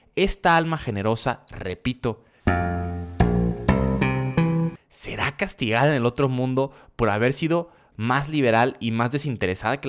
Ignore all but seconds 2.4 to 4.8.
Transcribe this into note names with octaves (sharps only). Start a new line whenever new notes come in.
F2
A#1
C2
C3
E3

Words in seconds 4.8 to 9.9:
¿será castigada en el otro mundo por haber sido más liberal y más desinteresada que